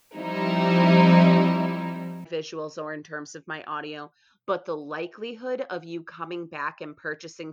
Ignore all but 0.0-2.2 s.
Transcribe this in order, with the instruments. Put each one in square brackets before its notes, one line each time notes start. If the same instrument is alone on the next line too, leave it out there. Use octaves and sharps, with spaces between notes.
[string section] F3 G3 C4 D#4 E4